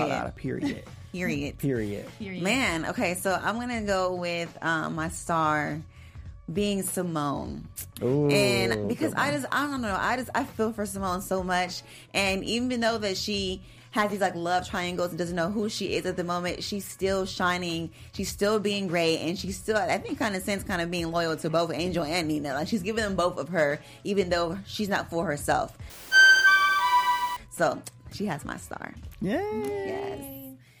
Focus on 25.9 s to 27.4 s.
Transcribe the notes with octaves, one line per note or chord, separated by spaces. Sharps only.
G6
D6
B5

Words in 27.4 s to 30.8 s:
So she has my star. Yay. Yes.